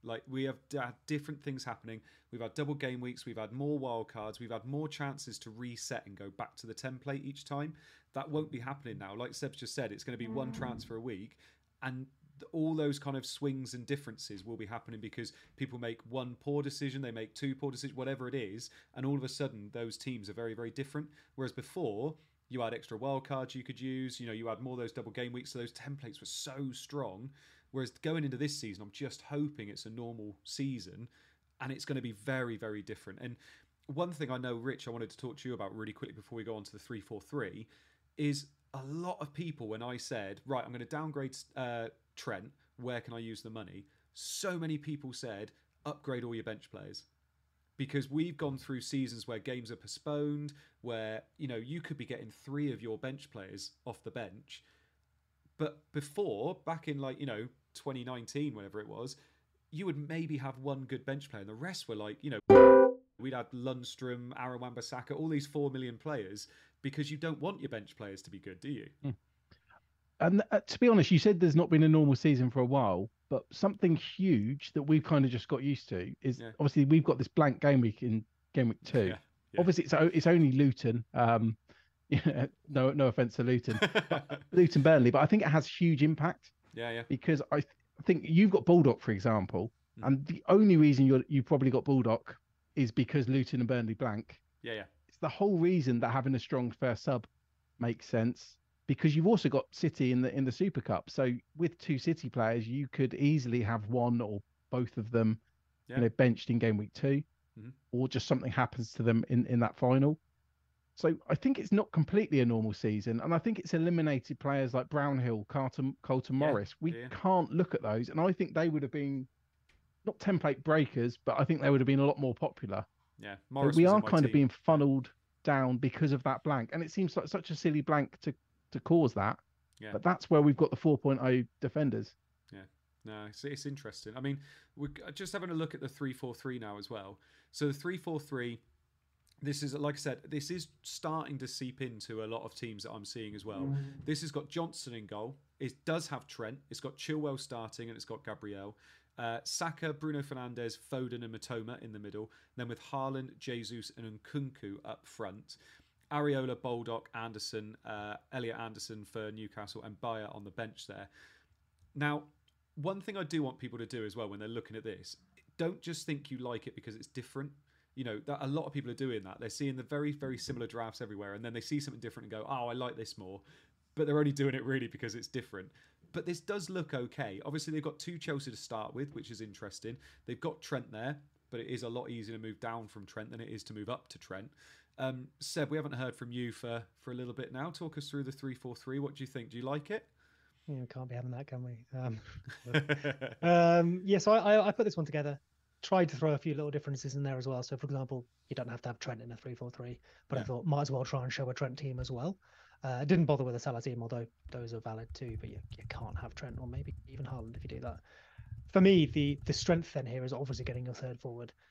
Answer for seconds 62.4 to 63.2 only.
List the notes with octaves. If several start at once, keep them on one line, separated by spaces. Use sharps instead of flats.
C4 G4 B4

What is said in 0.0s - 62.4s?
Like we have had different things happening. We've had double game weeks. We've had more wild cards. We've had more chances to reset and go back to the template each time. That won't be happening now. Like Seb just said, it's going to be one transfer a week, and all those kind of swings and differences will be happening because people make one poor decision, they make two poor decisions, whatever it is, and all of a sudden those teams are very, very different. Whereas before, you had extra wild cards you could use, you know, you had more those double game weeks, so those templates were so strong. Whereas going into this season, I'm just hoping it's a normal season and it's going to be very, very different. And one thing I know, Rich, I wanted to talk to you about really quickly before we go on to the 343 is a lot of people, when I said, right, I'm going to downgrade uh, Trent, where can I use the money? So many people said, upgrade all your bench players. Because we've gone through seasons where games are postponed, where, you know, you could be getting three of your bench players off the bench. But before, back in like, you know, 2019, whenever it was, you would maybe have one good bench player, and the rest were like, you know,